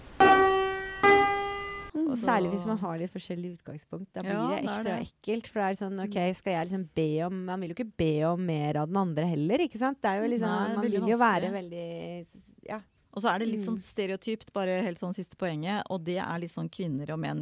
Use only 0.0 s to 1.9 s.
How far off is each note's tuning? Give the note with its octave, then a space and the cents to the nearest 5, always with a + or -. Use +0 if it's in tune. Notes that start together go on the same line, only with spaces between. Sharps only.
G4 -40
G4 +40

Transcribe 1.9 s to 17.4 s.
Mm. Så- Særlig hvis man har litt forskjellig utgangspunkt. Da blir Ja, det ekstra det. ekkelt. For det er sånn, OK, skal jeg liksom be om Man vil jo ikke be om mer av den andre heller, ikke sant? Det er jo liksom Nei, Man vil jo være veldig Ja. Og så er det litt sånn Mm. stereotypt, bare helt sånn siste poenget, og det er litt sånn kvinner og menn.